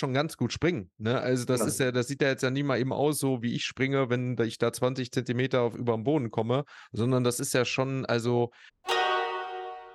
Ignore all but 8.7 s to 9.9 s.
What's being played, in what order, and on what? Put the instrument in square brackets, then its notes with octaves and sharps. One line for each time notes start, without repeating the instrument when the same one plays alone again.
[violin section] F#4 [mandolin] G4 A#4 D#5 G5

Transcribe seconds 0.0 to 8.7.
schon ganz gut springen. Ne? Also das ja. ist ja, das sieht ja jetzt ja nie mal eben aus, so wie ich springe, wenn ich da 20 Zentimeter auf über dem Boden komme, sondern das ist ja schon, also